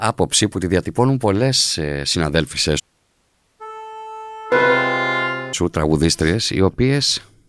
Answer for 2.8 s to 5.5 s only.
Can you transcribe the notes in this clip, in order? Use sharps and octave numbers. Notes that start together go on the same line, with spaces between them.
A4
C3 F#3 G#3 F4 B4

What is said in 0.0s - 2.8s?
άποψη που τη διατυπώνουν πολλές ε, συναδέλφισές